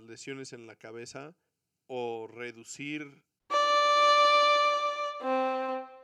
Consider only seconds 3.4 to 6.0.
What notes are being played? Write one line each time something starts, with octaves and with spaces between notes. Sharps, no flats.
D5
C4